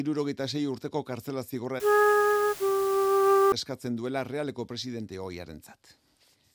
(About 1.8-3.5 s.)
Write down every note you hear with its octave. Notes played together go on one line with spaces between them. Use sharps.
G#4
G4